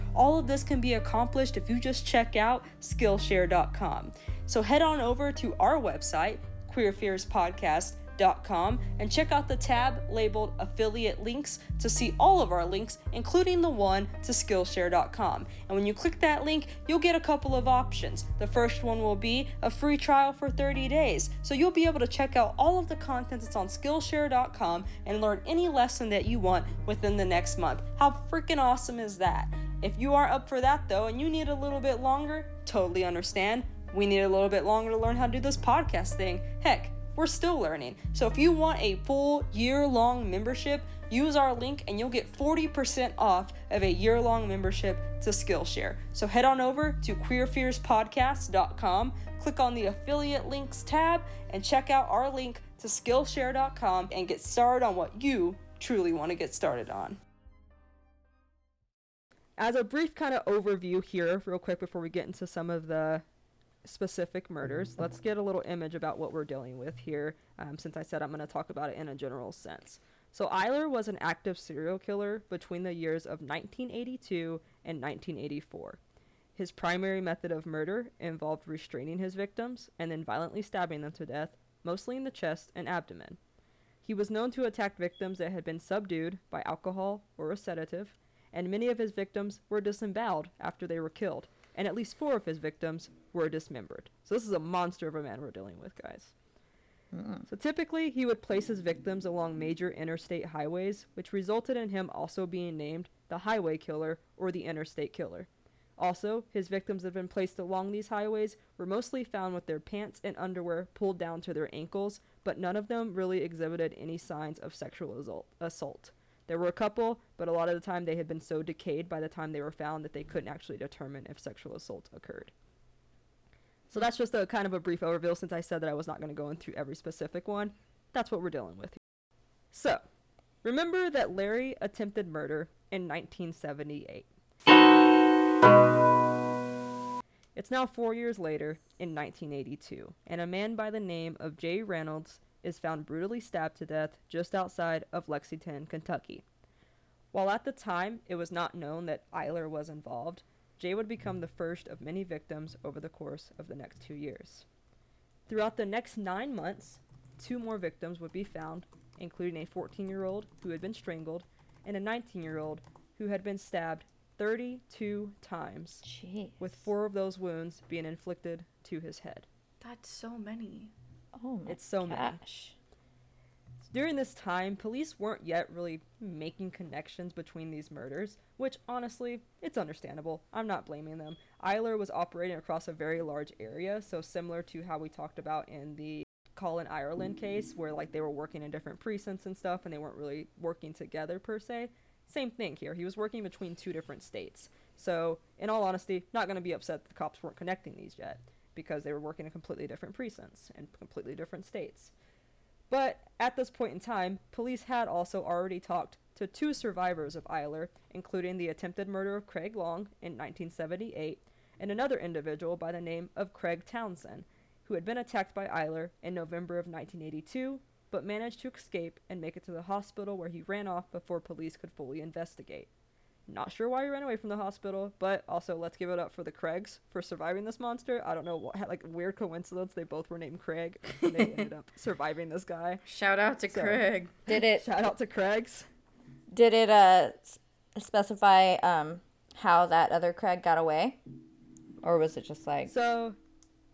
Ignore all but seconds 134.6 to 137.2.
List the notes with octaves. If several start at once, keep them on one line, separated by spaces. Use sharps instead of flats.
D#4 F#4 A4 B4 C5 F#5
B2 G#3 B4